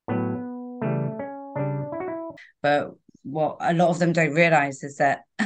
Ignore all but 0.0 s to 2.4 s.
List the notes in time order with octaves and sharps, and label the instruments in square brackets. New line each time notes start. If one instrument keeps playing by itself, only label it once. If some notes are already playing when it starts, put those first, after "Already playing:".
[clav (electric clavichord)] A2 F#3 B3
C#3 E3 G3 A3
C#4
C#3 G3 D4
E4
F#4
E4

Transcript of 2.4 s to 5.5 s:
But what a lot of them don't realize is that